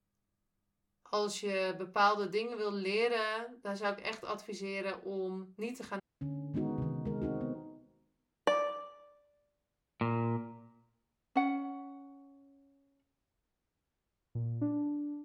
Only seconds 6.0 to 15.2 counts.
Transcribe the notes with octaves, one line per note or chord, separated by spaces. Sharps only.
D3 C#4
D#3 G#3 B3 D#4 F#4
C3 D#3
G#3 A#4
C4 D#4 F#4
B3
D5
A#2
C#4 F#5
A#2
D4